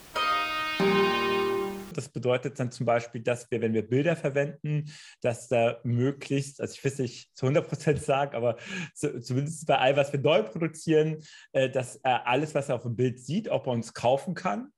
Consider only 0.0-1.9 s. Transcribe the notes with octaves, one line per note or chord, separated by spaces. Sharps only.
D#4 D#5 F5
A#2 G3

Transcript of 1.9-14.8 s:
Das bedeutet dann zum Beispiel, dass wir, wenn wir Bilder verwenden, dass da möglichst, also ich will es nicht zu 100 Prozent sagen, aber so, zumindest bei all, was wir neu produzieren, äh, dass er alles, was er auf dem Bild sieht, auch bei uns kaufen kann.